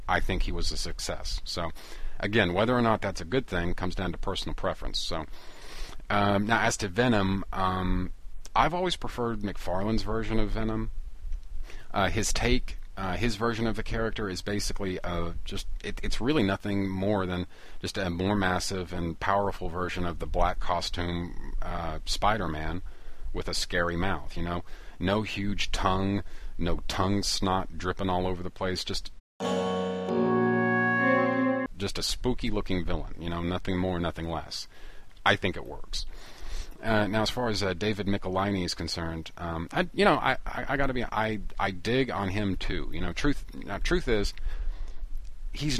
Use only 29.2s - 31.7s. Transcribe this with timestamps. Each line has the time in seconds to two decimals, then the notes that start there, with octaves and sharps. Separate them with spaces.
29.40 F#2 B2 C#4
30.09 A#1 F#4 C#5
30.98 C4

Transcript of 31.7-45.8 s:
just a spooky looking villain. You know, nothing more, nothing less. I think it works. Uh, now, as far as uh, David Michelinie is concerned, um, I, you know, I, I, I got to be, I, I dig on him too. You know, truth, now, truth is, he's